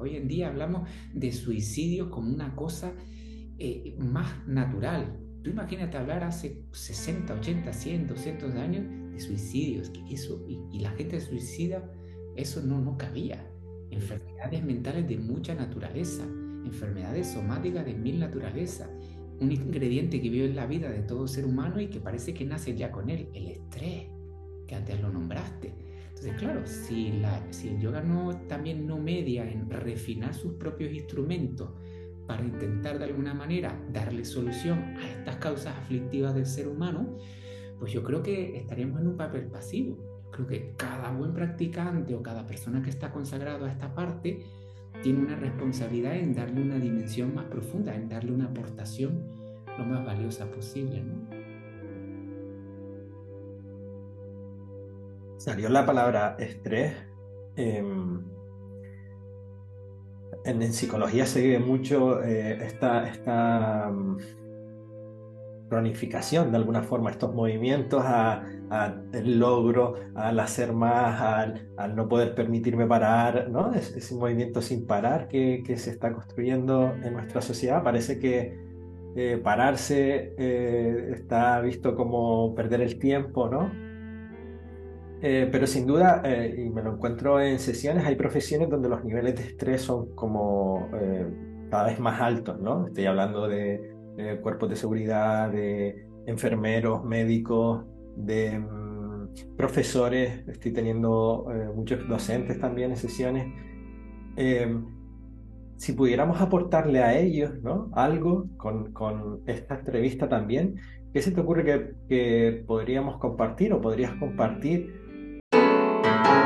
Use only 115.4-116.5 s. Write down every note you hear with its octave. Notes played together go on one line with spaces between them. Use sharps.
F#3 G#3 A3 B3 C#4
A2 E4 G5 B5
A2 C#3 C4 A#4 C#5 G#5